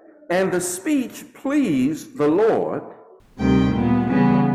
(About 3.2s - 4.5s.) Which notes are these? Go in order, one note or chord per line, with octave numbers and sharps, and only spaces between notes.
D2 C3 D#3 G3 G5
A#2 G3 B3
C#3 E3 G3 B3